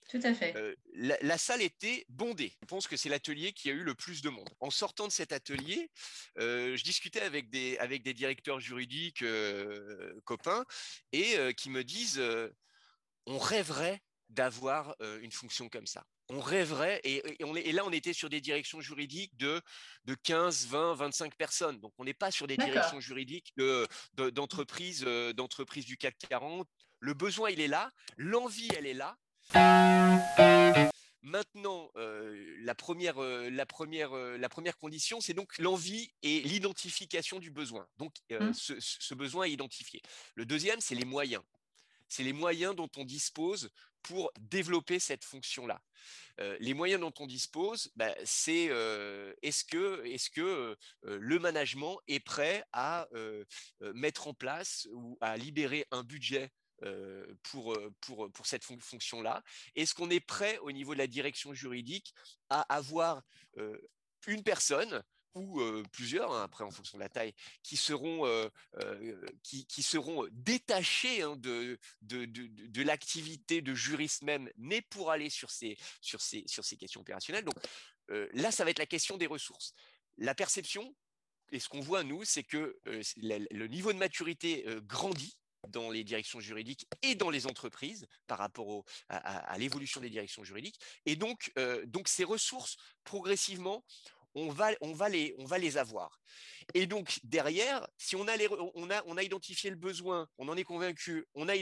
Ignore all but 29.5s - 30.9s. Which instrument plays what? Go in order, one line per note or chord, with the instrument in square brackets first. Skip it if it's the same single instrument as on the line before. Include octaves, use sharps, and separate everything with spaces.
[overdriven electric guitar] F#3 [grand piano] F5 G#5
[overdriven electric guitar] F3 [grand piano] D#5 F#5
[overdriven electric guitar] D3